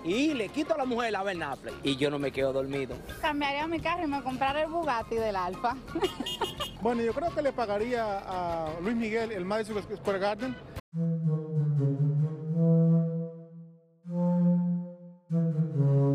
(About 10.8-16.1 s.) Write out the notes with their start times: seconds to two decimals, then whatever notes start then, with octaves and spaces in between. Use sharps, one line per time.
10.93 E3
11.24 D#3
11.55 D3
11.76 C#3
11.97 D3
12.18 D#3
12.49 E3
14.05 F3
15.30 E3
15.51 D#3
15.72 C#3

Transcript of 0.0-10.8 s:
y le quito a la mujer a Ben Affleck. Y yo no me quedo dormido. Cambiaría mi carro y me comprara el Bugatti del Alfa. Bueno, yo creo que le pagaría a Luis Miguel el Madison Square Garden,